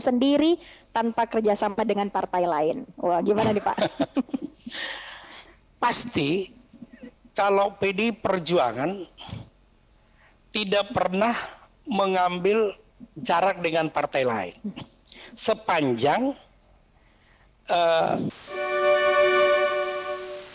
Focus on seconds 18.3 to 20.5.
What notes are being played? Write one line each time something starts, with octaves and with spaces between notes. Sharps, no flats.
F#4 D5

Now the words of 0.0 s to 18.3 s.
sendiri tanpa kerjasama dengan partai lain. Wah, gimana nih Pak? Pasti kalau PD Perjuangan tidak pernah mengambil jarak dengan partai lain sepanjang uh,